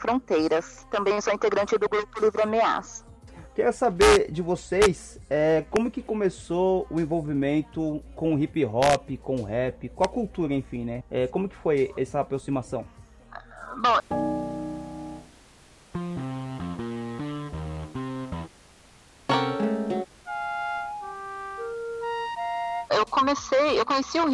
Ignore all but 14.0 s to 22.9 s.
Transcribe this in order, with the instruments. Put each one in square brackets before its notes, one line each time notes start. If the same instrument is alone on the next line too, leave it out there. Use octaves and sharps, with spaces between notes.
[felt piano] B1 D#3 D5 G#5
[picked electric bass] F3
C3
F2
A#2
D3
D#2
C3
E2
[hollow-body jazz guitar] C3 [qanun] C#4 A4 F#5 [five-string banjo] G4 A#4 C#5
[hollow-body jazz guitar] G#3 A3
[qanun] F#3
[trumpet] F5 [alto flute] G#5
[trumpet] G4
[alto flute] A#4
[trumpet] A#5
[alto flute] F5 [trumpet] A#5